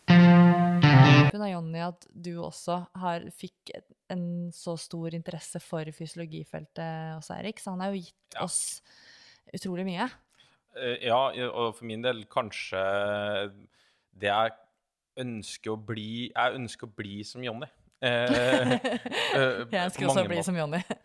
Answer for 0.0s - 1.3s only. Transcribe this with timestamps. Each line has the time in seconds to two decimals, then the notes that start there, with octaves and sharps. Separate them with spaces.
0.10 F3
0.83 D3
0.93 C3
1.04 D3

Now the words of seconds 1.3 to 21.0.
pga. Jonny at du også har, fikk en så stor interesse for fysiologifeltet også, Erik. Så han har jo gitt Ja. oss utrolig mye. Eh, Ja, og for min del kanskje det jeg ønsker å bli Jeg ønsker å bli som Jonny. Eh, eh, Jeg ønsker også å bli måter. som Jonny.